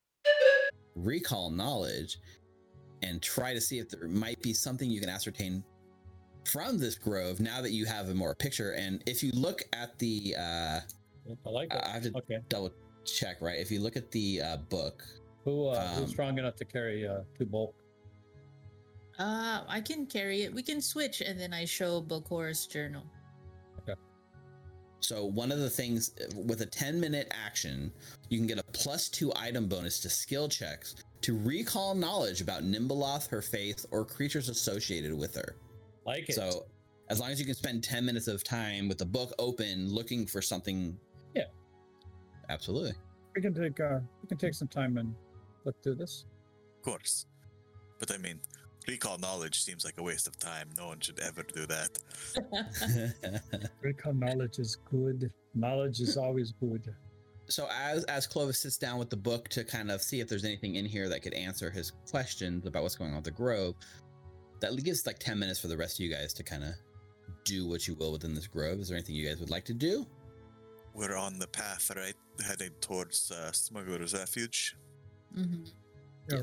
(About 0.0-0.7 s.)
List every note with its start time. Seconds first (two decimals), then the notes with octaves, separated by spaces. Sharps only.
0.24 D5
0.39 C5
0.44 C#5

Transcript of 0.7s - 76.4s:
recall knowledge and try to see if there might be something you can ascertain from this grove now that you have a more picture and if you look at the uh I like it. I have to okay. double check right if you look at the uh book Who uh, um, who's strong enough to carry uh, two bulk? Uh, I can carry it. We can switch, and then I show Bokor's journal. Okay. So one of the things with a 10 minute action, you can get a plus two item bonus to skill checks to recall knowledge about Nhimbaloth, her faith, or creatures associated with her. Like it. So as long as you can spend 10 minutes of time with the book open looking for something. Yeah. Absolutely. we can take uh, we can take some time and look through this. Of course. But I mean, recall knowledge seems like a waste of time. No one should ever do that. Recall knowledge is good. Knowledge is always good. so as as Clovis sits down with the book to kind of see if there's anything in here that could answer his questions about what's going on with the grove, that gives like 10 minutes for the rest of you guys to kind of do what you will within this grove. Is there anything you guys would like to do? We're on the path, right? Heading towards uh, Smuggler's Refuge. hmm Yeah, Yes.